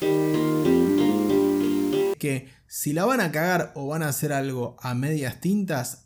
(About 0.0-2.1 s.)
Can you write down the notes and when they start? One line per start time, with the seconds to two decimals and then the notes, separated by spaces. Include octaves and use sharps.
0.02 D#3 G3
0.34 A#3 F4
0.65 F2 G3
0.87 G2
0.98 A#3 F4
1.08 G#2
1.29 G2 G3
1.60 A#3 F4
1.93 G3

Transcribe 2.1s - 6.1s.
que si la van a cagar o van a hacer algo a medias tintas,